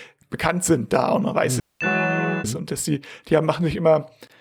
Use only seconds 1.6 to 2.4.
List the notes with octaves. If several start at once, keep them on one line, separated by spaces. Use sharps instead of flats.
E3 F#3 G#3 F#6 A6 E7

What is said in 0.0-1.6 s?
bekannt sind da und man weiß mhm.